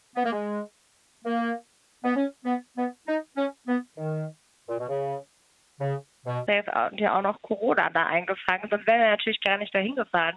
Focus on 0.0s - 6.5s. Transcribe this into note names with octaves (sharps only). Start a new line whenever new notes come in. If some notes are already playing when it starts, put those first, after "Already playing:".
B3
A#3
G#3
A#3
B3
C#4
B3
B3
D#4
C#4
B3
D#3
A#2
B2
C#3
C#3
B2